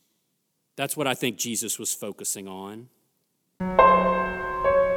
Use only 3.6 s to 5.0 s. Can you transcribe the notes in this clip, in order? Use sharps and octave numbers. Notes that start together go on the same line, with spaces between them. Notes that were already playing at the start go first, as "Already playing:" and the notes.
Already playing: F#3
C5
C#5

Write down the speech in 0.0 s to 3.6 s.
That's what I think Jesus was focusing on.